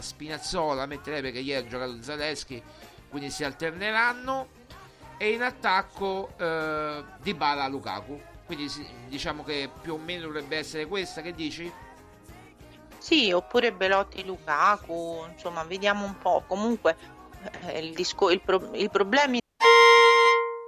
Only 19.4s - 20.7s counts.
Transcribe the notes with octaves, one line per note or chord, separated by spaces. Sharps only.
A#4 C6